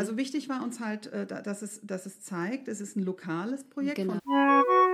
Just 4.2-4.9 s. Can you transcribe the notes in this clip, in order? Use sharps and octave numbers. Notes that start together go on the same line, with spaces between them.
C#4 B5
B4 C#6
F#4 C#6